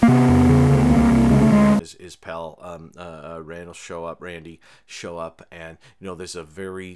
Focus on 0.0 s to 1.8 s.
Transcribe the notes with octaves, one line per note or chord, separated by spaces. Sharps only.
A#3
C3 B3
E2
C#3
D2
C2 A#3
C2
C#3 G#3
A3
D2 G#3